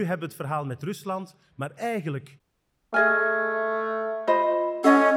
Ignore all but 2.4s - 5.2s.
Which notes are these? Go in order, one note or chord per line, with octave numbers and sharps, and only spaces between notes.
A3 G#4 D#5 G#5 F6 G#6
F4 C5 D#5 B5
C#4 A4 D#5 F#5 G#5